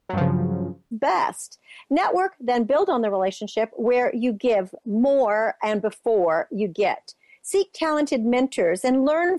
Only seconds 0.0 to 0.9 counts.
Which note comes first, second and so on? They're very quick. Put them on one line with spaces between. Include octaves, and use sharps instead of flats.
F#3 G2 F3 C#3